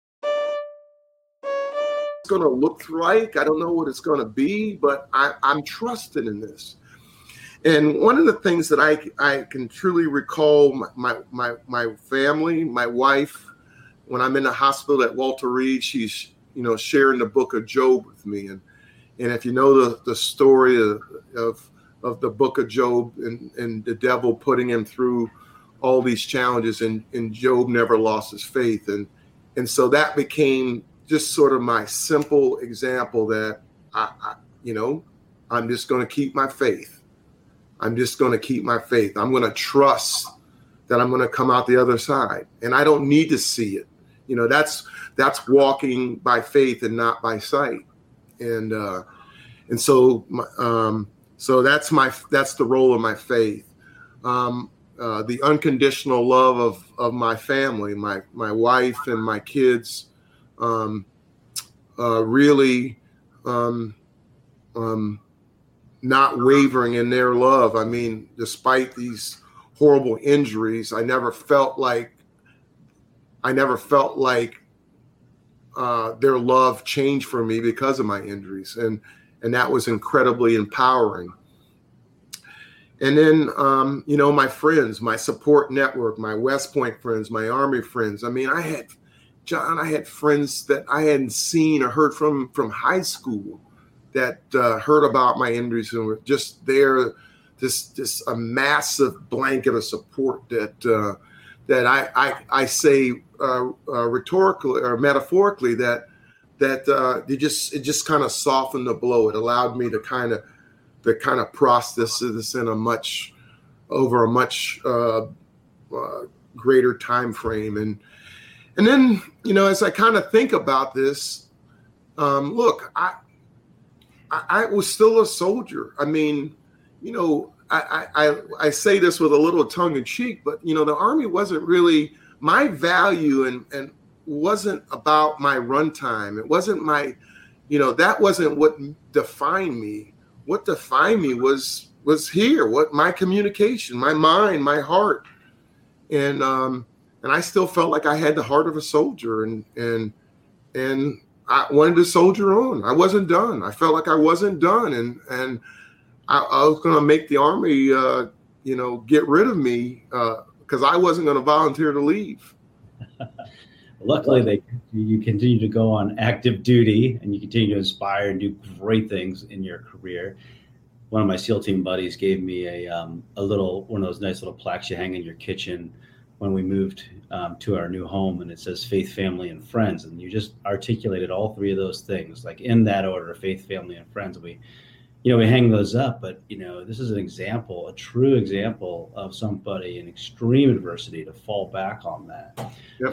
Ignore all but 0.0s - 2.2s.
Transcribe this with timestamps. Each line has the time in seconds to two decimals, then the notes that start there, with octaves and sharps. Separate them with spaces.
0.24 D5
1.45 C#5
1.75 D5